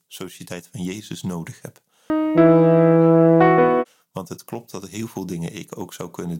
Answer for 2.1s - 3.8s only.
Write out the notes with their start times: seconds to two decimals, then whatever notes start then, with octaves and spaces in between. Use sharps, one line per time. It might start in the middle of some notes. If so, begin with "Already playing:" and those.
Already playing: D#4
2.36 E3 E4
3.40 F#4
3.58 B3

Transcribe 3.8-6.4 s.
Want het klopt dat heel veel dingen ik ook zou kunnen